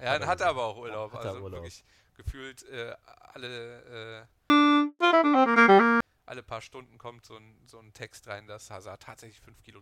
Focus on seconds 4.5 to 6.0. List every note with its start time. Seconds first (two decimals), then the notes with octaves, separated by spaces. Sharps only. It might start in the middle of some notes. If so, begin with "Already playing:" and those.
Already playing: D4
5.02 F4
5.13 E4
5.24 D4
5.34 C4
5.46 A#3
5.56 A#3
5.68 G3
5.80 A#3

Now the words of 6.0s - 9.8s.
alle paar Stunden kommt so ein, so ein Text rein, dass Hazard tatsächlich 5 Kilo